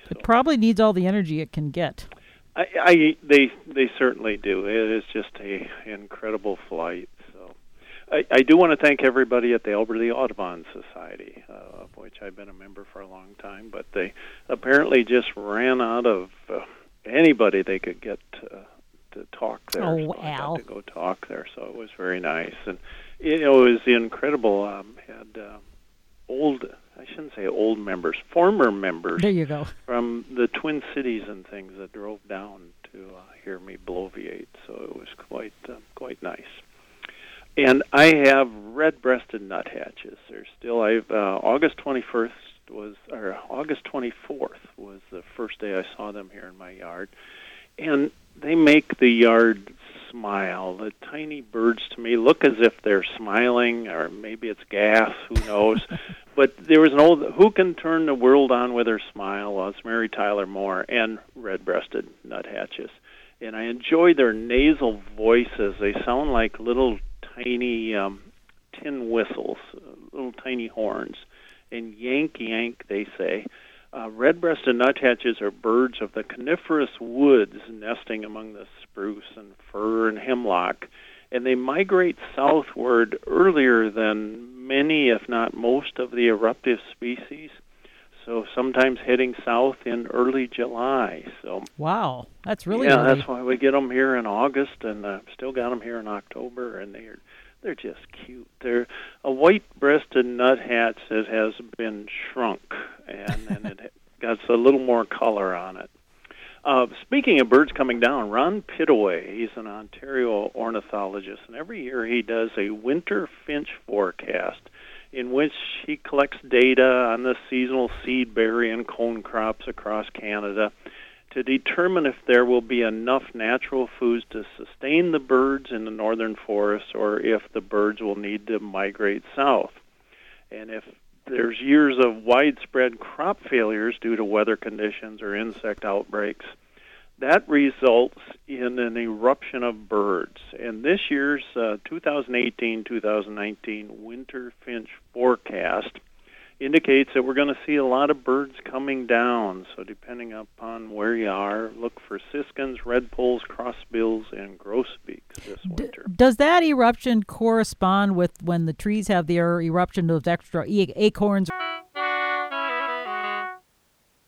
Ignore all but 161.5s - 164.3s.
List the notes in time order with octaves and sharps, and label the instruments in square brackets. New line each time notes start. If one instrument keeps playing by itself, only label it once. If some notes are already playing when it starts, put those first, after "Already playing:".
Already playing: [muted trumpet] F#4
[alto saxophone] E4
[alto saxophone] D4 [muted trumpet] F#4
[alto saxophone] C#4 [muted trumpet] E4
[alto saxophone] B3
C#4
B3
[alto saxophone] G#3 [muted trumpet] F#4
[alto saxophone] G#3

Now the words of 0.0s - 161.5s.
So It probably needs all the energy it can get. I, I they they certainly do. It is just a incredible flight. I, I do want to thank everybody at the Albert Lea Audubon Society, uh, of which I've been a member for a long time. But they apparently just ran out of uh, anybody they could get to, to talk there. Oh, so I Al. got to go talk there. So it was very nice, and you know it was incredible. Um, had uh, old. I shouldn't say old members, former members There you go. from the Twin Cities and things that drove down to uh, hear me bloviate. So it was quite uh, quite nice. And I have red-breasted nuthatches. They're still. I've uh, August 21st was or August 24th was the first day I saw them here in my yard, and they make the yard smile. The tiny birds to me look as if they're smiling, or maybe it's gas. Who knows? but there was an old "Who can turn the world on with her smile?" Well, it's Mary Tyler Moore and red-breasted nuthatches, and I enjoy their nasal voices. They sound like little tiny um, tin whistles, little tiny horns, and yank yank they say. Uh, red-breasted nuthatches are birds of the coniferous woods, nesting among the spruce and fir and hemlock, and they migrate southward earlier than many, if not most, of the eruptive species. So sometimes heading south in early July. So Wow, that's really yeah, early. that's why we get them here in August, and uh, still got them here in October, and they're they're just cute. They're a white-breasted nuthatch that has been shrunk, and and it got a little more color on it. Uh, speaking of birds coming down, Ron Pittaway, he's an Ontario ornithologist, and every year he does a winter finch forecast in which he collects data on the seasonal seed, berry, and cone crops across Canada to determine if there will be enough natural foods to sustain the birds in the northern forests or if the birds will need to migrate south. And if there's years of widespread crop failures due to weather conditions or insect outbreaks, that results in an eruption of birds. And this year's uh, 2018 2019 winter finch forecast indicates that we're going to see a lot of birds coming down. So, depending upon where you are, look for siskins, redpolls, crossbills, and grosbeaks this D- winter. does that eruption correspond with when the trees have their eruption of extra e- acorns